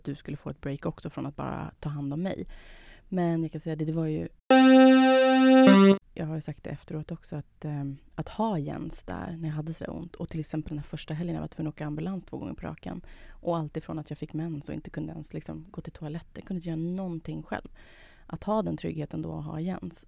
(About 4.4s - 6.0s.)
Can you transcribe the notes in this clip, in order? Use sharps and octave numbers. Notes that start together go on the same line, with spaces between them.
C4
G3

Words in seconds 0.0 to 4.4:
du skulle få ett break också från att bara ta hand om mig. Men jag kan säga det, det var ju,